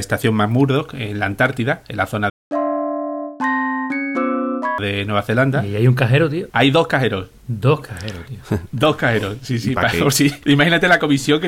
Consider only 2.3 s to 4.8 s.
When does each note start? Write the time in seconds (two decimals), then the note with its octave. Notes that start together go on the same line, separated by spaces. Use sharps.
2.51 D4 D5 E5 F5 C6
3.40 C4 A5 C6 G6 A#6
3.90 C#4 G#6 C#7
4.15 B3 C#4 F4 C5 D6 E6
4.62 D#5 B5 C#6 G#6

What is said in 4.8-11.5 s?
de Nueva Zelanda. Y hay un cajero, tío. Hay dos cajeros. Dos cajeros, tío. Dos cajeros, sí, sí. ¿Y pa' para- si- Imagínate la comisión que